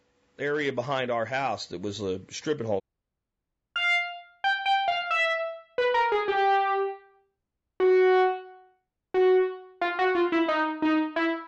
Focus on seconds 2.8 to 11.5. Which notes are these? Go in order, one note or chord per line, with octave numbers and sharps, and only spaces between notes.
F5
G5
G5
F5
E5
B4
A#4
G#4
G4
F#4
F#4
F4
F#4
F4
E4
D#4
D#4
E4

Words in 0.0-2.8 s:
area behind our house that was a stripping hole.